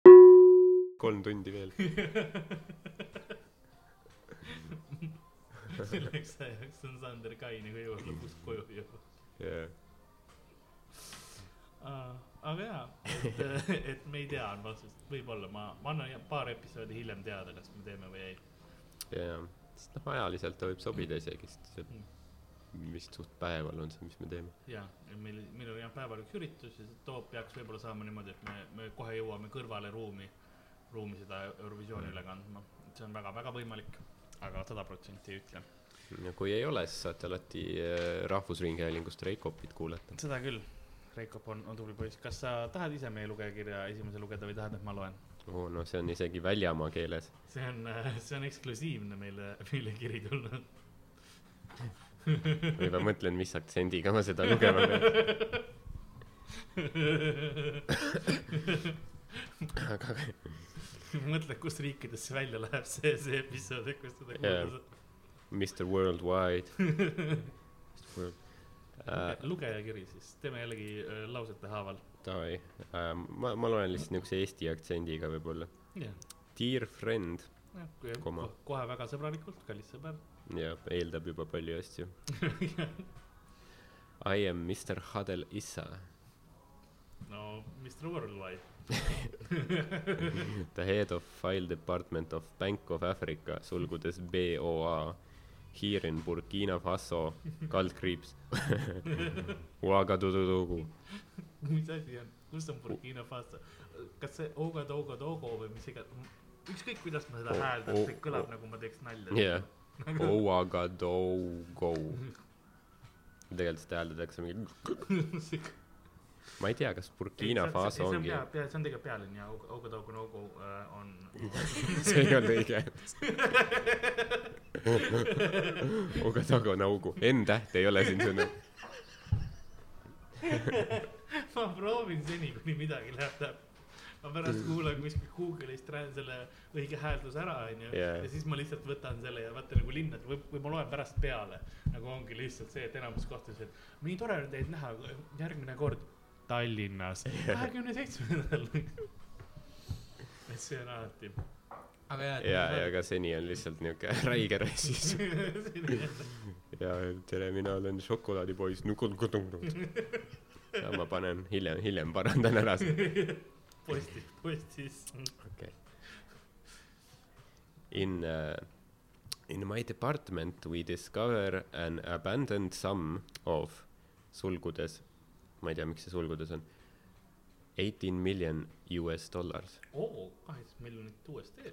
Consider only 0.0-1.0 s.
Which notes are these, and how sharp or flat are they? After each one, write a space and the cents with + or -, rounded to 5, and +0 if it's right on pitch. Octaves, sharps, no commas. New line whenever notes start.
F#4 -20